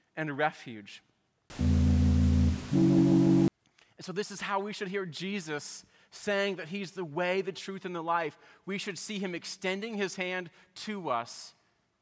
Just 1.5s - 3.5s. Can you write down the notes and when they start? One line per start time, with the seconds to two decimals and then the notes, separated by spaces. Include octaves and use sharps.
1.59 E2 C#3 G3 B3
2.71 C#3 F#3 C#4 E4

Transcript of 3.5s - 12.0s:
And so, this is how we should hear Jesus saying that He's the way, the truth, and the life. We should see Him extending His hand to us